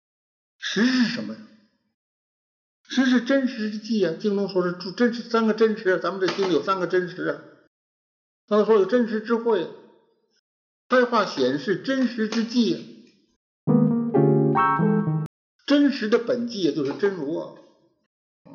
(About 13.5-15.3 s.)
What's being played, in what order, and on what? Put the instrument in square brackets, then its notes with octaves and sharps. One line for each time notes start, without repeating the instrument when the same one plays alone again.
[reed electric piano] D#3 G#3 A#3 B3
A#3
D3 A3 C#4 F4 G4 G#4
G5 A#5 C#6 E6 G6
E3 G#3 A4
D#3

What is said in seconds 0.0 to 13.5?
实是什么呀？实是真实之际啊！经中说是真实三个真实，咱们这经里有三个真实啊。他说有真实智慧，开化显示真实之际，